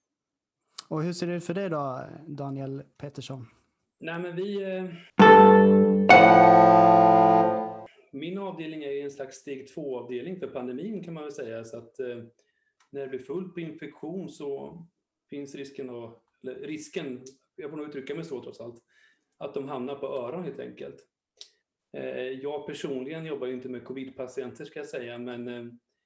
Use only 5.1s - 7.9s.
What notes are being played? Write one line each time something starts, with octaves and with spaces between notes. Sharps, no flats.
G2 A4
A2 F3 F#5